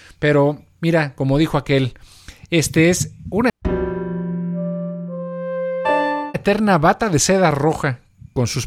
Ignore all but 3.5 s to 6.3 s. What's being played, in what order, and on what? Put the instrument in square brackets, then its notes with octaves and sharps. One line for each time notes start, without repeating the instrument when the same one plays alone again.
[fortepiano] B2 G3 [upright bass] F3
[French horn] D5
C5
[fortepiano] D4 D5 [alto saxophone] A5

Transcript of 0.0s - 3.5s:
Pero mira, como dijo aquel, este es una